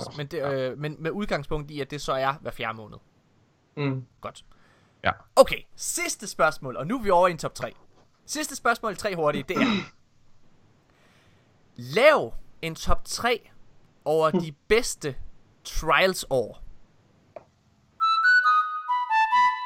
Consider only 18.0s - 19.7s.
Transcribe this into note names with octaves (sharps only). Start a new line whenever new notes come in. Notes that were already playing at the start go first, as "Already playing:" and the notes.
E6
F#6
D#6
B5
A5
B5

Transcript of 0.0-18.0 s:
også. Men, det, øh, men med udgangspunkt i, at det så er hver fjerde måned. Mm. Godt. Ja. Okay, sidste spørgsmål, og nu er vi over i en top 3. Sidste spørgsmål, tre hurtige, det er... Lav en top 3 over de bedste Trials-år.